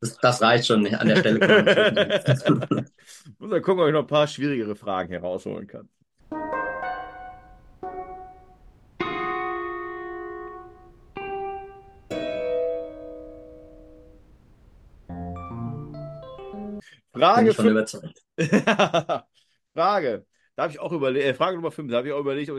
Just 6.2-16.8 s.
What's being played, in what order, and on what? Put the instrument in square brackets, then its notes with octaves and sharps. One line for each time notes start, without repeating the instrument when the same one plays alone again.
[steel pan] D#4
C5
F#5
F#4
[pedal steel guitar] F4 F#4 G#4 F#5 D#6
G4
[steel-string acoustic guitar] D#4 B4 C#5 E5
[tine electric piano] F2
D6
A#2
D3
E5
C5
G4
G#3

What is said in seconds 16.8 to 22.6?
Frage Bin ich von überzeugt. Frage. Da habe ich auch überlegt, äh, Frage Nummer 5, da habe ich auch überlegt, ob